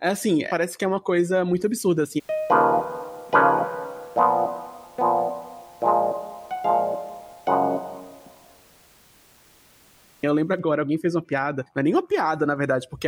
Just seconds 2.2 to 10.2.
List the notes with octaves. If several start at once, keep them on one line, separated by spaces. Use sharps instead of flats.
D#5
D#2 C#3 F3 A#3 C#4 B4
D#2 C#3 F3 A#3 C#4 B4
A#2 F3 B3
A#2 F3 B3
A#2 F3 G#3
F#5
A#2 F3 G#3 F5
F#2 C#3 F3 G#3 F#5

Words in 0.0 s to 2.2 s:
É assim, parece que é uma coisa muito absurda, assim.